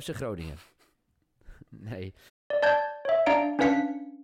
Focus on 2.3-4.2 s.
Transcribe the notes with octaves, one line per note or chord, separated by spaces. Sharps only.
D5
D5 A5 G6 G#6
C#5 E5
D4 D5 F5 A#5 C#7 D7
C#4 D4 B4 F5 B6 C#7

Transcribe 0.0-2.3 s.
FC Groningen. nee,